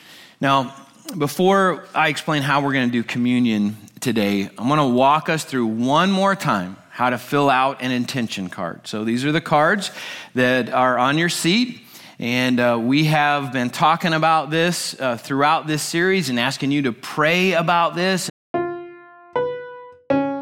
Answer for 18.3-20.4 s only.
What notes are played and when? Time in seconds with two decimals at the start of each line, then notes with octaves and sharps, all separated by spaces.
18.54 F4
19.36 B4
20.10 C#4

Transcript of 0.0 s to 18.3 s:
Now, before I explain how we're going to do communion today, I'm going to walk us through one more time how to fill out an intention card. So these are the cards that are on your seat. And uh, we have been talking about this uh, throughout this series and asking you to pray about this.